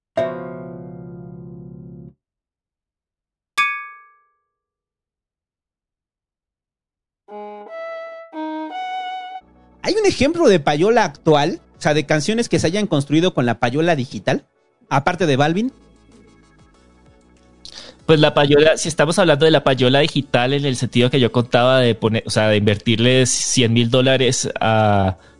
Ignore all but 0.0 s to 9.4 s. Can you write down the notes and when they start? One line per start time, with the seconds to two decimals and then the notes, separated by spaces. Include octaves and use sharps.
0.17 C#2 B2 F3 E5
3.58 D6 G#6 C#7 D#7
7.30 G#3
7.69 E5
8.34 D#4
8.73 F#5